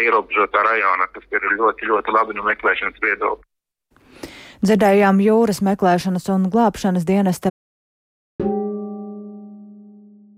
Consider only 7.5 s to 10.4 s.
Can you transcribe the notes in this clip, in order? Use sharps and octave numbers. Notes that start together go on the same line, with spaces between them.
G#3 G4